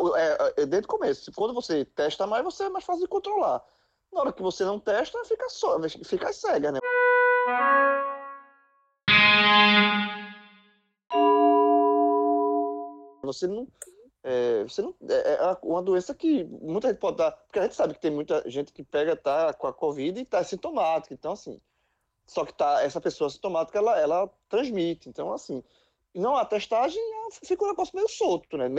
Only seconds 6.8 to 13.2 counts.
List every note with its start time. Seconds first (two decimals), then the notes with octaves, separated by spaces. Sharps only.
6.83 B4
7.47 B3
7.59 C#4
9.08 G#3
11.10 D4 G#4 F5 B5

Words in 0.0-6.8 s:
É, é, desde o começo. Quando você testa mais, você é mais fácil de controlar. Na hora que você não testa, fica só, fica cega, né?